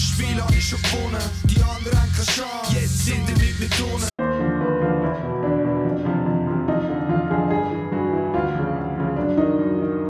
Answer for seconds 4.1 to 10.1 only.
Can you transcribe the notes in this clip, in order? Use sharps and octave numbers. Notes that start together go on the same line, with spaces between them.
D#2 C5
D3 F3
D#2 B4
D3 F3 F4
E2 E4
B2
E2 D4
B2
F2
C3 F3
F2
C3 F3
F2 D#4
D3 F3
F2 F4
D3 F3 G#4
G2 G#4
E3
G2 F#4
E3 E4
D2 F4
C#3 F3
D2
C#3 F3
F#2 D4
D#3 D#4
F#2
D#3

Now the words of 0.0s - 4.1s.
Spiel habe ich schon gewonnen. Die anderen haben keine Chance. Jetzt sind wir mit drinnen.